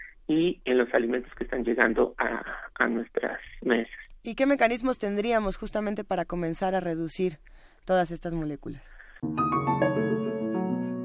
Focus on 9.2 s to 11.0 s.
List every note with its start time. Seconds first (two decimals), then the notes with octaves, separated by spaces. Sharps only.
9.23 D#2
9.38 D#2 D#6
9.52 F#1 C#6
9.67 F#1 A5
9.82 D#3 C#5
9.96 A3
10.10 A3
10.26 A3
10.41 A2
10.54 F#3
10.70 B2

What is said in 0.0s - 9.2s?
y en los alimentos que están llegando a, a nuestras mesas. ¿Y qué mecanismos tendríamos justamente para comenzar a reducir todas estas moléculas?